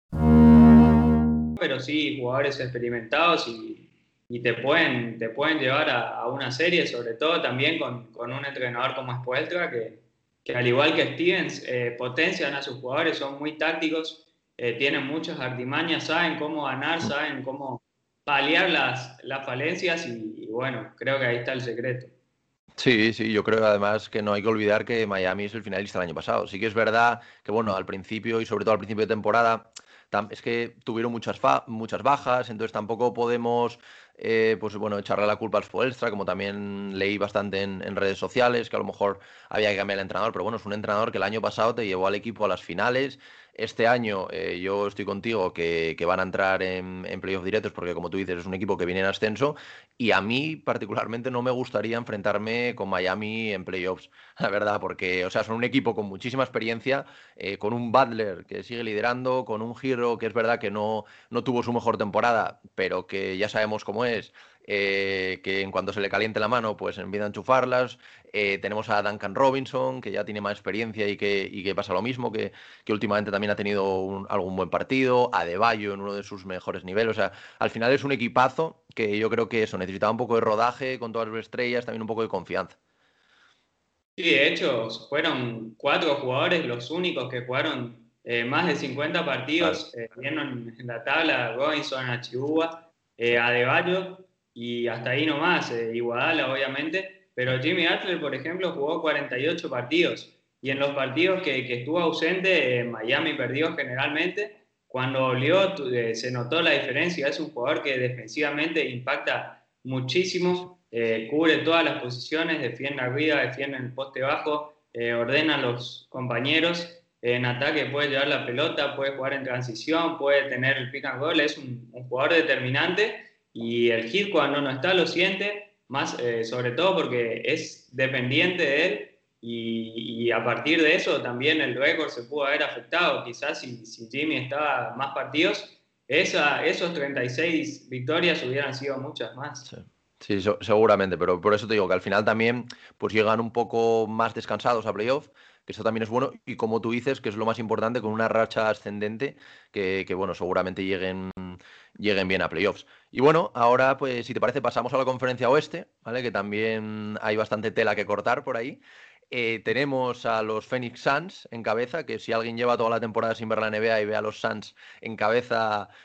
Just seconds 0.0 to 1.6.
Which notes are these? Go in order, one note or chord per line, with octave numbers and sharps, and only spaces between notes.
D#2 A#3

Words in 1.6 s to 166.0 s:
pero sí jugadores experimentados y, y te, pueden, te pueden llevar a, a, una serie, sobre todo también con, con un entrenador como Spoelstra, que, que al igual que Stevens, eh, potencian a sus jugadores, son muy tácticos, eh, tienen muchas artimañas, saben cómo ganar, saben cómo paliar las, las falencias y, bueno, creo que ahí está el secreto. Sí, sí, yo creo además que no hay que olvidar que Miami es el finalista el año pasado. Sí que es verdad que, bueno, al principio y sobre todo al principio de temporada, es que tuvieron muchas, muchas bajas, entonces tampoco podemos eh, pues bueno, echarle la culpa al Spoelstra, como también leí bastante en, en, redes sociales, que a lo mejor había que cambiar el entrenador, pero bueno, es un entrenador que el año pasado te llevó al equipo a las finales este año eh, yo estoy contigo que, van a entrar en, en playoffs directos porque como tú dices es un equipo que viene en ascenso y a mí particularmente no me gustaría enfrentarme con Miami en playoffs, la verdad, porque o sea, son un equipo con muchísima experiencia, eh, con un Butler que sigue liderando, con un Giro que es verdad que no, no tuvo su mejor temporada, pero que ya sabemos cómo es eh, que en cuanto se le caliente la mano, pues empieza a enchufarlas. Eh, tenemos a Duncan Robinson, que ya tiene más experiencia y que, pasa lo mismo, que, últimamente también ha tenido algún buen partido. A De Bayo en uno de sus mejores niveles. O sea, al final es un equipazo que yo creo que eso necesitaba un poco de rodaje con todas las estrellas, también un poco de confianza. Sí, de hecho, fueron cuatro jugadores los únicos que jugaron eh, más de 50 partidos, en, la tabla, Robinson, Achibua, eh, Adebayo, y hasta ahí nomás, eh, Iguadala obviamente, pero Jimmy Butler, por ejemplo, jugó 48 partidos. Y en los partidos que, que estuvo ausente, eh, Miami perdió generalmente. Cuando volvió eh, se notó la diferencia, es un jugador que defensivamente impacta muchísimo, cubre todas las posiciones, defiende arriba, defiende en el poste bajo, ordena a los compañeros, en ataque puede llevar la pelota, puede jugar en transición, puede tener el pick and roll, es un jugador determinante y el hit cuando no está lo siente, más eh, sobre todo porque es dependiente de él y, a partir de eso también el récord se pudo haber afectado. Quizás si, si Jimmy estaba más partidos, esa, esos 36 victorias hubieran sido muchas más. Sí. seguramente, pero por eso te digo que al final también pues llegan un poco más descansados a playoff que eso también es bueno. Y como tú dices, que es lo más importante, con una racha ascendente, que, bueno, seguramente lleguen, lleguen bien a playoffs. Y bueno, ahora, pues, si te parece, pasamos a la conferencia oeste, ¿vale? Que también hay bastante tela que cortar por ahí. Eh, tenemos a los Phoenix Suns en cabeza, que si alguien lleva toda la temporada sin ver la NBA y ve a los Suns en cabeza,